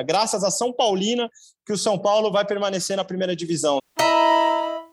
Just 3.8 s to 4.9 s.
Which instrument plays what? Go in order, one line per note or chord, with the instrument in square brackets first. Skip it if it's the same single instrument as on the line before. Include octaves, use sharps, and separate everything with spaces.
[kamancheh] E4 B5 [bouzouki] D#5 E5 [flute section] A#5